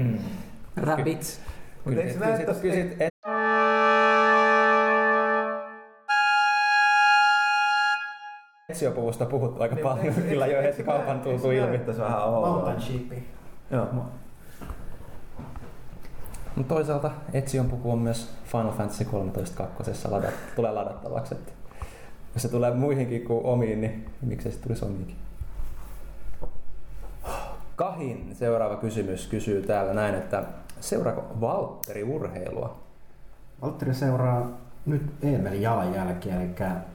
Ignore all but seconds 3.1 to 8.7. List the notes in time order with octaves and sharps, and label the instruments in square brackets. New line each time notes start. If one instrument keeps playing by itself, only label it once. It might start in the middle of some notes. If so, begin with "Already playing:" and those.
[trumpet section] A3 D5 G#5
[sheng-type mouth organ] G#5 F6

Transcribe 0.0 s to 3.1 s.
Rabbits. Kyllä, kyllä, kyllä siitä